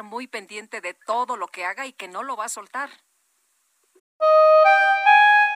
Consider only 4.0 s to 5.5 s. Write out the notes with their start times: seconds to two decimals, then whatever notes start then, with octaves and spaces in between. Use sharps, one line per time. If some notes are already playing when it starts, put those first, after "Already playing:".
4.22 D#5
4.65 G5
5.06 G#5